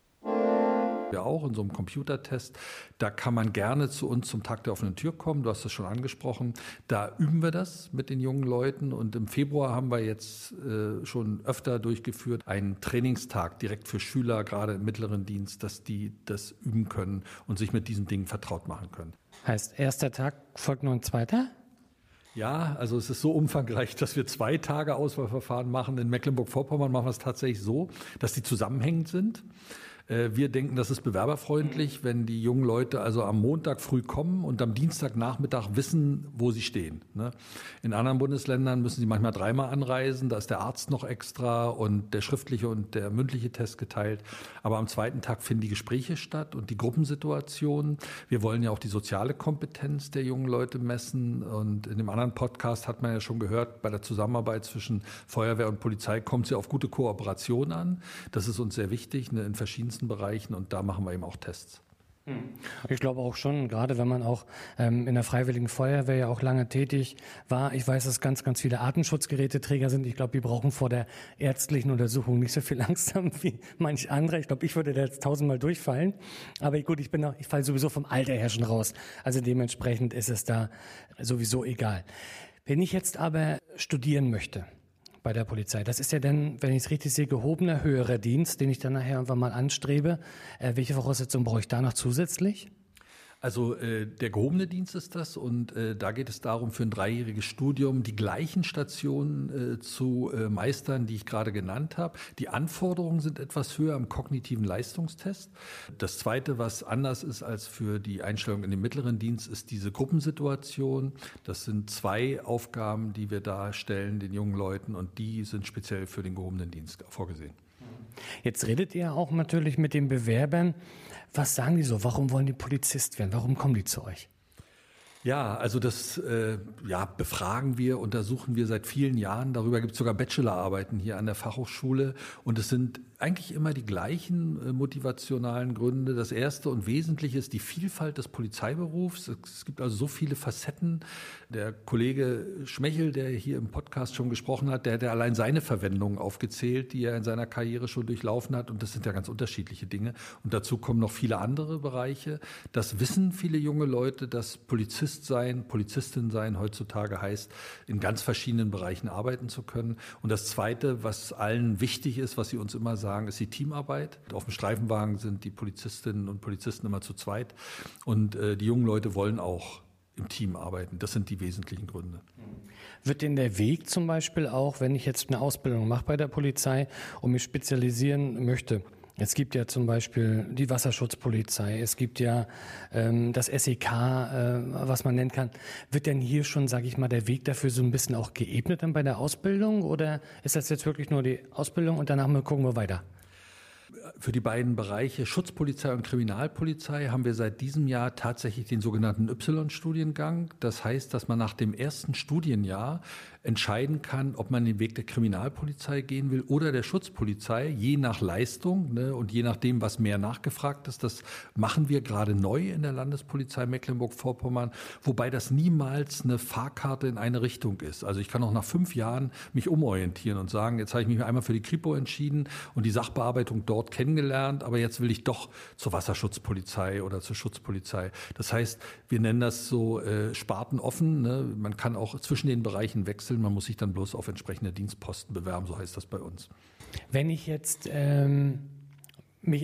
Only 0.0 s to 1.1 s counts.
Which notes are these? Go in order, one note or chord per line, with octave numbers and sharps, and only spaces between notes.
A3 A#3 C4 D4 F4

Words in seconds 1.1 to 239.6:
wir auch in so einem Computertest. Da kann man gerne zu uns zum Tag der offenen Tür kommen. Du hast das schon angesprochen. Da üben wir das mit den jungen Leuten und im Februar haben wir jetzt äh, schon öfter durchgeführt einen Trainingstag direkt für Schüler, gerade im mittleren Dienst, dass die das üben können und sich mit diesen Dingen vertraut machen können. Heißt, erster Tag folgt nur ein zweiter? Ja, also es ist so umfangreich, dass wir zwei Tage Auswahlverfahren machen. In Mecklenburg-Vorpommern machen wir es tatsächlich so, dass die zusammenhängend sind. Äh, wir denken, das ist bewerberfreundlich, wenn die jungen Leute also am Montag früh kommen und am Dienstagnachmittag wissen, wo sie stehen. Ne? In anderen Bundesländern müssen sie manchmal dreimal anreisen, da ist der Arzt noch extra und der schriftliche und der mündliche Test geteilt. Aber am zweiten Tag finden die Gespräche statt und die Gruppensituationen. Wir wollen ja auch die soziale Kompetenz der jungen Leute messen. Und in dem anderen Podcast hat man ja schon gehört, bei der Zusammenarbeit zwischen Feuerwehr und Polizei kommt sie auf gute Kooperation an. Das ist uns sehr wichtig, ne, in verschiedensten verschiedensten Bereichen und da machen wir eben auch Tests. Hm. Ich glaube auch schon, gerade wenn man auch ähm, in der Freiwilligen Feuerwehr ja auch lange tätig war. Ich weiß, dass ganz, ganz viele Artenschutzgeräteträger sind. Ich glaube, die brauchen vor der ärztlichen Untersuchung nicht so viel Angst haben wie manch andere. Ich glaube, ich würde da jetzt tausendmal durchfallen. Aber gut, ich bin auch, ich falle sowieso vom Alter her schon raus. Also dementsprechend ist es da sowieso egal. Wenn ich jetzt aber studieren möchte, bei der Polizei. Das ist ja dann, wenn ich es richtig sehe, gehobener höherer Dienst, den ich dann nachher irgendwann mal anstrebe. Äh, welche Voraussetzungen brauche ich da noch zusätzlich? Also äh, der gehobene Dienst ist das und äh, da geht es darum, für ein dreijähriges Studium die gleichen Stationen äh, zu äh, meistern, die ich gerade genannt habe. Die Anforderungen sind etwas höher am kognitiven Leistungstest. Das Zweite, was anders ist als für die Einstellung in den mittleren Dienst, ist diese Gruppensituation. Das sind zwei Aufgaben, die wir da stellen den jungen Leuten und die sind speziell für den gehobenen Dienst vorgesehen. Jetzt redet ihr auch natürlich mit den Bewerbern. Was sagen die so? Warum wollen die Polizist werden? Warum kommen die zu euch? Ja, also das äh, ja, befragen wir, untersuchen wir seit vielen Jahren. Darüber gibt es sogar Bachelorarbeiten hier an der Fachhochschule. Und es sind eigentlich immer die gleichen äh, motivationalen Gründe. Das erste und wesentliche ist die Vielfalt des Polizeiberufs. Es gibt also so viele Facetten. Der Kollege Schmechel, der hier im Podcast schon gesprochen hat, der hat ja allein seine Verwendungen aufgezählt, die er in seiner Karriere schon durchlaufen hat. Und das sind ja ganz unterschiedliche Dinge. Und dazu kommen noch viele andere Bereiche. Das wissen viele junge Leute, dass Polizist sein, Polizistin sein heutzutage heißt, in ganz verschiedenen Bereichen arbeiten zu können. Und das zweite, was allen wichtig ist, was sie uns immer sagen, ist die Teamarbeit. Auf dem Streifenwagen sind die Polizistinnen und Polizisten immer zu zweit. Und äh, die jungen Leute wollen auch im Team arbeiten. Das sind die wesentlichen Gründe. Wird denn der Weg zum Beispiel auch, wenn ich jetzt eine Ausbildung mache bei der Polizei und mich spezialisieren möchte, es gibt ja zum Beispiel die Wasserschutzpolizei, es gibt ja ähm, das SEK, äh, was man nennen kann. Wird denn hier schon, sage ich mal, der Weg dafür so ein bisschen auch geebnet dann bei der Ausbildung oder ist das jetzt wirklich nur die Ausbildung und danach gucken wir weiter? Für die beiden Bereiche Schutzpolizei und Kriminalpolizei haben wir seit diesem Jahr tatsächlich den sogenannten Y-Studiengang. Das heißt, dass man nach dem ersten Studienjahr entscheiden kann, ob man den Weg der Kriminalpolizei gehen will oder der Schutzpolizei, je nach Leistung ne, und je nachdem, was mehr nachgefragt ist. Das machen wir gerade neu in der Landespolizei Mecklenburg-Vorpommern, wobei das niemals eine Fahrkarte in eine Richtung ist. Also ich kann auch nach fünf Jahren mich umorientieren und sagen, jetzt habe ich mich einmal für die Kripo entschieden und die Sachbearbeitung dort dort kennengelernt, aber jetzt will ich doch zur Wasserschutzpolizei oder zur Schutzpolizei. Das heißt, wir nennen das so äh, spartenoffen. Ne? Man kann auch zwischen den Bereichen wechseln, man muss sich dann bloß auf entsprechende Dienstposten bewerben, so heißt das bei uns. Wenn ich jetzt ähm mich